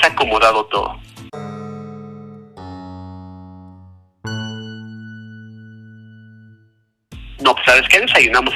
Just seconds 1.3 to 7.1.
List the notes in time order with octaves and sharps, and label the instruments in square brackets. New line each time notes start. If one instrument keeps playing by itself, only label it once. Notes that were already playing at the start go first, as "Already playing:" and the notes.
[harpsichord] G#2 D3
F#2
[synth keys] A2 F#6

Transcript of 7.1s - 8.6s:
No, pues sabes que desayunamos